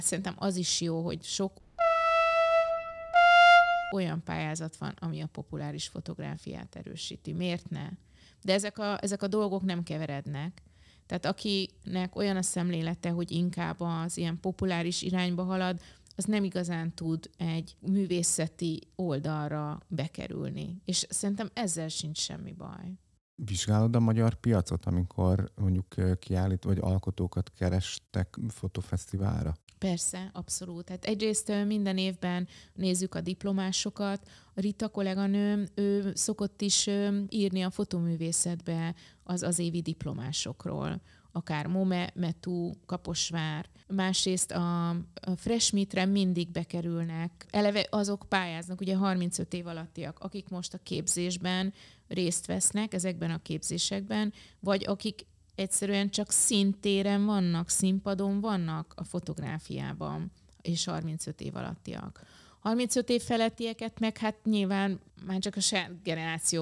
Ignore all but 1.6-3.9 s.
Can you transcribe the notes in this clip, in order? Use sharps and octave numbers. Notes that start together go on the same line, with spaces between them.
E5
F5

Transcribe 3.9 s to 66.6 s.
olyan pályázat van, ami a populáris fotográfiát erősíti. Miért ne? De ezek a, ezek a dolgok nem keverednek. Tehát akinek olyan a szemlélete, hogy inkább az ilyen populáris irányba halad, az nem igazán tud egy művészeti oldalra bekerülni. És szerintem ezzel sincs semmi baj. Vizsgálod a magyar piacot, amikor mondjuk kiállít, vagy alkotókat kerestek fotofesztiválra? Persze, abszolút. Tehát egyrészt minden évben nézzük a diplomásokat. A Rita kolléganőm, ő szokott is írni a fotoművészetbe az, az évi diplomásokról akár Mome, Metú, Kaposvár. Másrészt a, a Fresh Meetre mindig bekerülnek. Eleve azok pályáznak, ugye 35 év alattiak, akik most a képzésben részt vesznek, ezekben a képzésekben, vagy akik egyszerűen csak szintéren vannak, színpadon vannak a fotográfiában, és 35 év alattiak. 35 év felettieket meg hát nyilván már csak a saját generáció